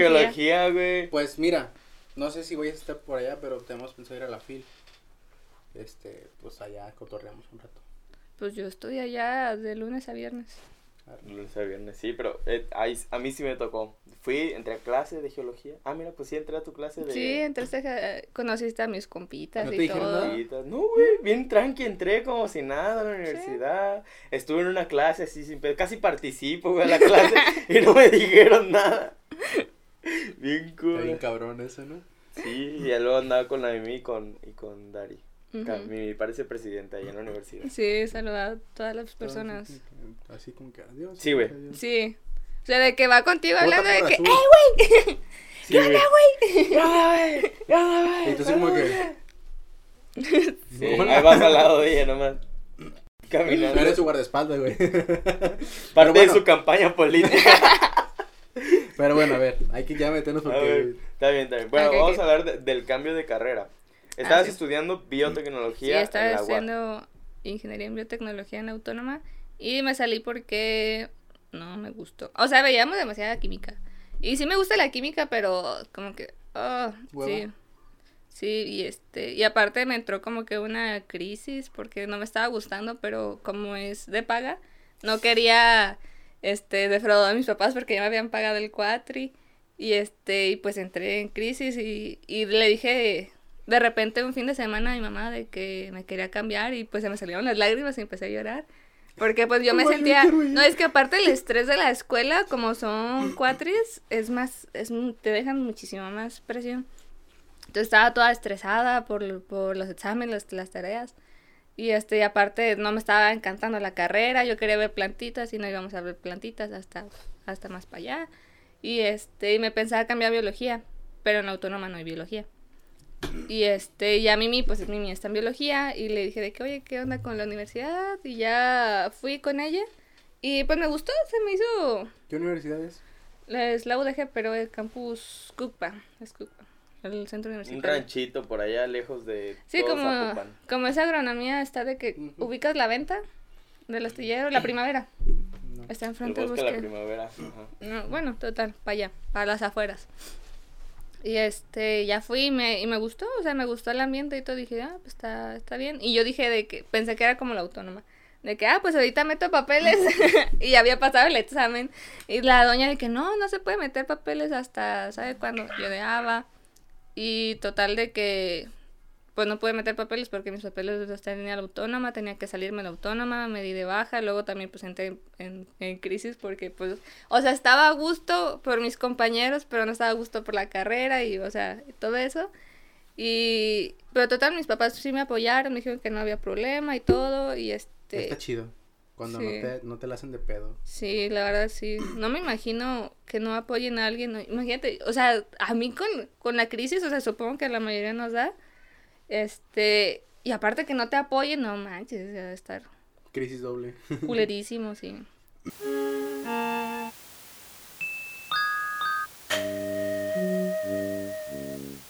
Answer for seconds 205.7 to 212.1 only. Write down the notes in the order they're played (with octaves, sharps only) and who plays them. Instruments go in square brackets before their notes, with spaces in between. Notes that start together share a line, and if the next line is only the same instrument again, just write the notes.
[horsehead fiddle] C#4 G#4
A#3 A5
[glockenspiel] E7
D#6 F#6 G#6
D#6 G6
[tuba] G2 [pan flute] D#5
[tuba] F#3
G2
C#2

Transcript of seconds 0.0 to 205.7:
geología, güey. Pues mira, no sé si voy a estar por allá, pero tenemos pensado ir a la FIL. Este, pues allá cotorreamos un rato. Pues yo estoy allá de lunes a viernes. Lunes a viernes, sí, pero eh, ahí- a mí sí me tocó. Fui, entré a clase de geología. Ah, mira, pues sí entré a tu clase de... Sí, entraste, a- conociste a mis compitas ¿No te y dijeron todo. nada? No, güey, bien tranqui, entré como si nada a la universidad. Estuve en una clase así, sin casi participo, güey, a la clase y no me dijeron nada. Bien Está cool. bien cabrón eso, ¿no? Sí, y luego andaba con la Mimi y con, y con Dari. Ca- Mimi parece presidenta ahí en la universidad. Sí, saludar a todas las personas. Así como que- Así como que adiós. Sí, güey. Sí. O sea, de que va contigo hablando de que, azul. ¡eh, güey! Sí, güey. ¡Ya, güey! ¡Ya, güey! Y tú como que. Sí, ahí vas al lado de ella nomás. No Caminando. eres su guardaespaldas, güey. Parte bueno. de su campaña política. Pero bueno, a ver, hay que ya meternos porque. ver, está bien, está bien. Bueno, vamos a hablar de- del cambio de carrera. Estabas sí. estudiando Sí, biotecnología estaba en la UAP. estudiando ingeniería en biotecnología en la autónoma y me salí porque no me gustó. O sea, veíamos demasiada química. Y sí me gusta la química, pero como que, oh, sí. Sí, y este, y aparte me entró como que una crisis porque no me estaba gustando, pero como es de paga, no quería este defraudar a mis papás porque ya me habían pagado el cuatri y este y pues entré en crisis y, y le dije de repente un fin de semana mi mamá de que me quería cambiar y pues se me salieron las lágrimas y empecé a llorar. Porque pues yo me sentía, no es que aparte el estrés de la escuela, como son cuatris, es más, es, te dejan muchísima más presión. Entonces estaba toda estresada por, por los exámenes, las, las tareas. Y este, y aparte no me estaba encantando la carrera, yo quería ver plantitas y no íbamos a ver plantitas hasta, hasta más para allá. Y este, y me pensaba cambiar biología, pero en la autónoma no hay biología. Y este, ya Mimi, pues Mimi está en biología y le dije de que, oye, ¿qué onda con la universidad? Y ya fui con ella y pues me gustó, se me hizo, ¿Qué universidad es? es la UDG, pero el campus Cucpa, es Cucpa, el centro Un universitario. ranchito por allá lejos de Sí, todo como, Zapopan. como esa agronomía está de que ubicas la venta del astillero, la primavera, No. está El enfrente del bosque de la bosque. primavera. No, bueno, total, para allá, para las afueras. Y este, ya fui y me, y me gustó, o sea, me gustó el ambiente y todo. Dije, ah, pues está, está bien. Y yo dije de que, pensé que era como la autónoma. De que, ah, pues ahorita meto papeles. y había pasado el examen. Y la doña de que, no, no se puede meter papeles hasta, ¿sabe cuándo? Yo de, ah, va. Y total de que, pues no pude meter papeles porque mis papeles los tenía la autónoma, tenía que salirme la autónoma, me di de baja, luego también pues entré en, en- en crisis porque pues, o sea, estaba a gusto por mis compañeros, pero no estaba a gusto por la carrera y, o sea, todo eso. Y, pero total, mis papás sí me apoyaron, me dijeron que no había problema y todo, y este... Está chido. Cuando Sí. no, te, no te la hacen de pedo. Sí, la verdad sí. No me imagino que no apoyen a alguien. ¿no? Imagínate, o sea, a mí con, con la crisis, o sea, supongo que a la mayoría nos da. Este, y aparte que no te apoyen, no manches, debe estar Crisis doble. culerísimo, sí.